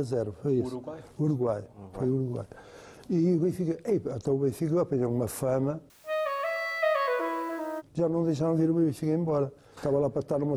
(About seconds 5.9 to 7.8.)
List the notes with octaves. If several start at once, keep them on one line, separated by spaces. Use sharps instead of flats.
D#5
C#5
E5
D#5
C#5
B4
E4
E4
D#4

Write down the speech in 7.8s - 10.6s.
já não deixaram vir o Benfica embora. Estava lá para estar uma